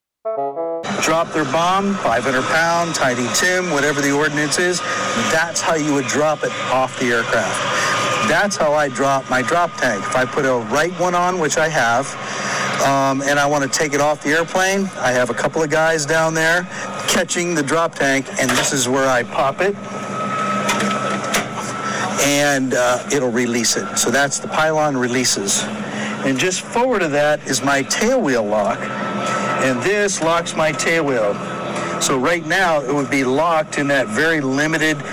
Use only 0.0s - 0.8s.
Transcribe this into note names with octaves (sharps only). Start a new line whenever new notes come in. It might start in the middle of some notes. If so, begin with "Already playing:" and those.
A3
C#3
E3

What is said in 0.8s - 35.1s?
drop their bomb, 500 pound, Tiny Tim, whatever the ordnance is. That's how you would drop it off the aircraft. That's how I drop my drop tank. If I put a right one on, which I have, um, and I want to take it off the airplane, I have a couple of guys down there catching the drop tank, and this is where I pop it and uh, it'll release it. So that's the pylon releases. And just forward of that is my tail wheel lock, and this locks my tail wheel. So right now it would be locked in that very limited